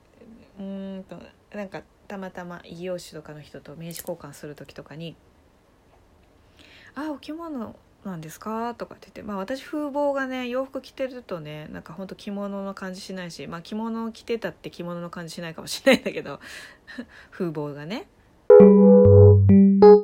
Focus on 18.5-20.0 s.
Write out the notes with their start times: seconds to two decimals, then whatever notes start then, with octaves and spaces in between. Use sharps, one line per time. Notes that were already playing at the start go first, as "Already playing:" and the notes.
Already playing: G#4 B4
18.60 G3
19.05 G2
19.49 G3
19.82 G#4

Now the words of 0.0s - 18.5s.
ううんとなんかたまたま異業種とかの人と名刺交換する時とかに「あお着物なんですか?」とかって言ってまあ私風貌がね洋服着てるとねなんかほんと着物の感じしないしまあ着物を着てたって着物の感じしないかもしれないんだけど風貌がね